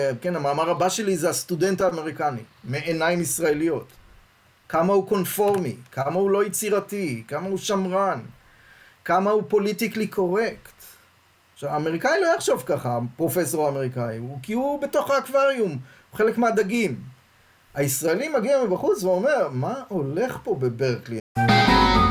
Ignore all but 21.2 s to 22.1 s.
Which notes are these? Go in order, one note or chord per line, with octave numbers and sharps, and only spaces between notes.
A#2 G5
G#3 G#4 F5 G5
G1 D2 F#3 B3 C4 B5
F2 A3 D#6